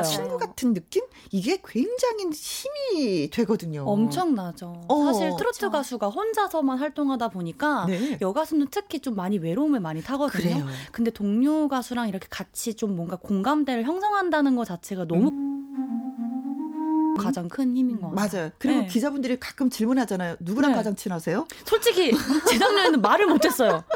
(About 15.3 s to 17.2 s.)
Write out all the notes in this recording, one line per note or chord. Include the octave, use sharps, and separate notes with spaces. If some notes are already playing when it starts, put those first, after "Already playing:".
Already playing: C#4
C4
A#3
C4
A#3
C4
C#4
D#4
D#4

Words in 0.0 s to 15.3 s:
친구 같은 느낌? 이게 굉장히 힘이 되거든요. 엄청나죠. 어. 사실 트로트 가수가 혼자서만 활동하다 보니까 네. 여가수는 특히 좀 많이 외로움을 많이 타거든요. 그래요. 근데 동료 가수랑 이렇게 같이 좀 뭔가 공감대를 형성한다는 것 자체가 너무 음.